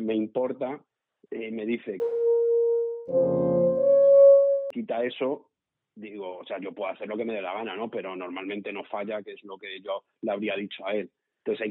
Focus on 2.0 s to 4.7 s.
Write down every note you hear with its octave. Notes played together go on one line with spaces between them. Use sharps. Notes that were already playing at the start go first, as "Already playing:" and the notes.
Already playing: A#4
F2 C#3 F3 A#3 C#4 C5
C#5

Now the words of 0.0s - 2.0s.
me importa, eh, me dice,